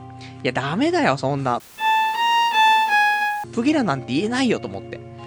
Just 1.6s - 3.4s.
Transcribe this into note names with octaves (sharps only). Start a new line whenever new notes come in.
A5
A#5
A5
G#5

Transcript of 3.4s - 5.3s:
プゲラなんて言えないよと思って。